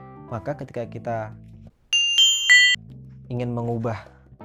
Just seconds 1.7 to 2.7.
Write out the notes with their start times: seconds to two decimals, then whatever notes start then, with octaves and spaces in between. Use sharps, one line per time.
1.93 F7
2.18 G7
2.50 B6